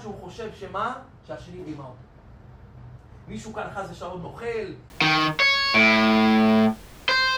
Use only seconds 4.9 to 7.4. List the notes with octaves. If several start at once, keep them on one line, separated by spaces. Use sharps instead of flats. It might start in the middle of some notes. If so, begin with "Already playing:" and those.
D#3
C#5
A2
C5